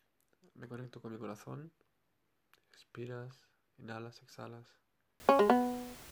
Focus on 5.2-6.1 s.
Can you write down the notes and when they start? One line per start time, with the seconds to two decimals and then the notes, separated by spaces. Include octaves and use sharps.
5.29 C#4
5.39 G#3
5.50 B3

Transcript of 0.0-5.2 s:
me conecto con mi corazón, expiras, inhalas, exhalas,